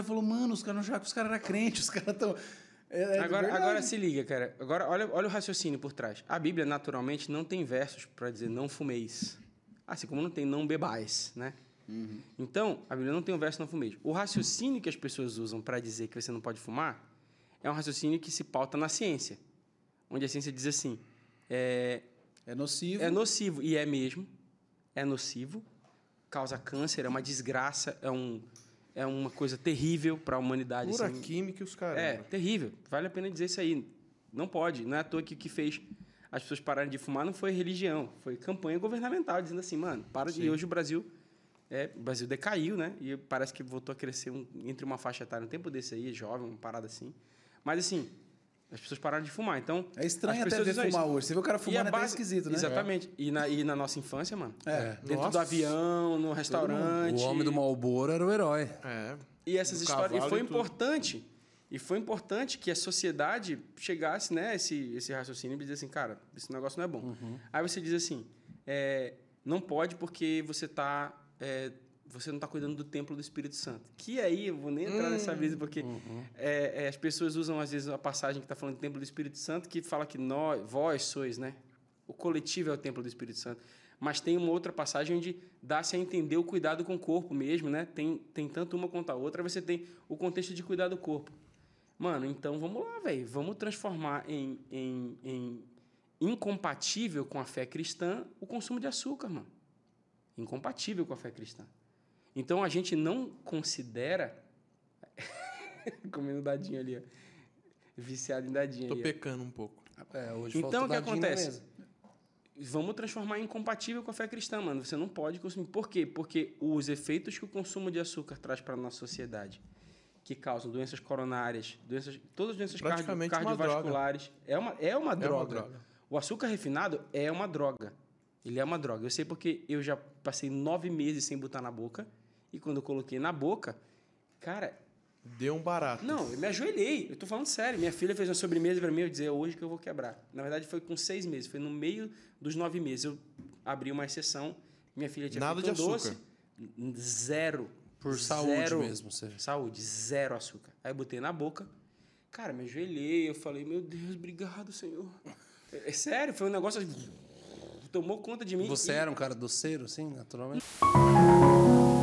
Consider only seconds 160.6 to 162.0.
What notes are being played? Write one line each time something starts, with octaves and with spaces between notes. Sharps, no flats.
C#6
C#2 B5
F3 G#5
A#5
C#3 B5
B3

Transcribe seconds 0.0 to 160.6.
Falou, mano, os caras não achavam que os caras eram crentes, os caras estão. É, é agora, agora se liga, cara. Agora olha, olha o raciocínio por trás. A Bíblia, naturalmente, não tem versos para dizer não fumeis. Assim como não tem não bebais, né? Uhum. Então, a Bíblia não tem o verso não fumeis. O raciocínio que as pessoas usam para dizer que você não pode fumar é um raciocínio que se pauta na ciência. Onde a ciência diz assim: é, É nocivo. é nocivo, e é mesmo, é nocivo, causa câncer, é uma desgraça, é, um, é uma coisa terrível para a humanidade. Pura assim. química e os caras. É, terrível. Vale a pena dizer isso aí. Não pode. Não é à toa que o que fez as pessoas pararem de fumar não foi religião, foi campanha governamental, dizendo assim, mano, para de. E hoje o Brasil. É, o Brasil decaiu, né? E parece que voltou a crescer um- entre uma faixa etária, um tempo desse aí, jovem, uma parada assim. Mas assim, as pessoas pararam de fumar. Então. É estranho até ver fumar isso. hoje. Você vê o cara fumando é até base- esquisito, né? Exatamente. E, na, e na nossa infância, mano? É. Dentro do Nossa. avião, no restaurante. O homem do Malboro era o herói. É. E essas histórias. E foi e importante. E foi importante que a sociedade chegasse, né, esse, esse raciocínio e dizer assim, cara, esse negócio não é bom. Uhum. Aí você diz assim, é, não pode porque você tá. é, você não está cuidando do templo do Espírito Santo. Que aí, eu vou nem entrar Hum. nessa brisa, porque Uhum. é, é, as pessoas usam, às vezes, a passagem que está falando do templo do Espírito Santo, que fala que nós, vós sois, né? O coletivo é o templo do Espírito Santo. Mas tem uma outra passagem onde dá-se a entender o cuidado com o corpo mesmo, né? Tem, tem tanto uma quanto a outra, você tem o contexto de cuidar do corpo. Mano, então vamos lá, velho. Vamos transformar em, em, em incompatível com a fé cristã o consumo de açúcar, mano. Incompatível com a fé cristã. Então a gente não considera. Comendo dadinho ali, ó. Viciado em dadinho Tô ali. ó. pecando um pouco. É, hoje Então, o que acontece? Vamos transformar em incompatível com a fé cristã, mano. Você não pode consumir. Por quê? Porque os efeitos que o consumo de açúcar traz para a nossa sociedade, que causam doenças coronárias, doenças, todas as doenças cardio, Praticamente uma cardiovasculares, é uma, é uma droga. droga. O açúcar refinado é uma droga. Ele é uma droga. Eu sei porque eu já passei nove meses sem botar na boca. E quando eu coloquei na boca, cara, Deu um barato. não, eu me ajoelhei. Eu tô falando sério. Minha filha fez uma sobremesa para mim. Eu dizia, é hoje que eu vou quebrar. Na verdade, foi com seis meses. Foi no meio dos nove meses. Eu abri uma exceção. Minha filha tinha Nada de açúcar. doce. Zero. Por saúde Zero. mesmo, você- Saúde. Zero açúcar. Aí eu botei na boca. Cara, me ajoelhei. Eu falei, meu Deus, obrigado, Senhor. É, é sério, foi um negócio... Tomou conta de mim. Você E- era um cara doceiro, assim, naturalmente?